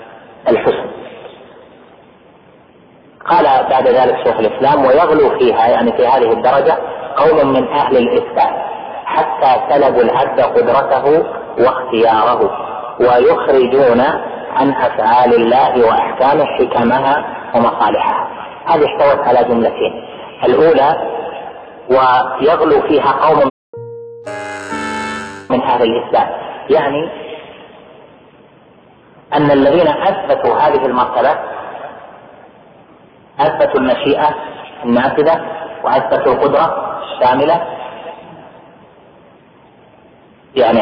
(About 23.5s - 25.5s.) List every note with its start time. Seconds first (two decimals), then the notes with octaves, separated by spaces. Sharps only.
23.74 A#2 A#4
24.27 G2 G#4 D5 D#5
24.71 D2 A4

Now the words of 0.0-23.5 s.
الحسن. قال بعد ذلك شيخ الإسلام ويغلو فيها يعني في هذه الدرجة قوم من أهل الإثبات حتى سلبوا العبد قدرته واختياره ويخرجون عن أفعال الله واحكامه حكمها ومصالحها هذه احتوت على جملتين. الأولى ويغلو فيها قوم